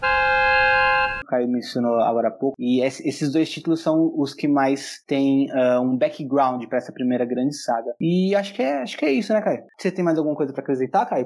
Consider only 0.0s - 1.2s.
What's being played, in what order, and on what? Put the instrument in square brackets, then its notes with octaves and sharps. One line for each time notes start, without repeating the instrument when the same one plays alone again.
[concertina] C5 G#5 F6